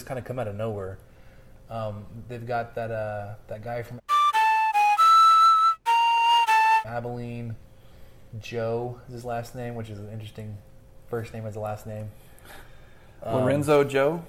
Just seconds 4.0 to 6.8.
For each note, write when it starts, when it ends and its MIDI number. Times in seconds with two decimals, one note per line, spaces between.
4.10 4.30 86
4.34 4.71 81
4.74 4.96 80
4.98 5.69 88
5.87 6.44 82
6.47 6.76 81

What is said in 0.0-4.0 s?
kind of come out of nowhere. Um, they've got that uh, that guy from